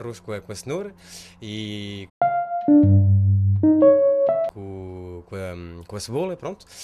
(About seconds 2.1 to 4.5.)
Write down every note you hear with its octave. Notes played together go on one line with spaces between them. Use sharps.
F5
D4
G2
D#4
C#5
E5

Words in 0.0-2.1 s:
arroz com a, com a cenoura e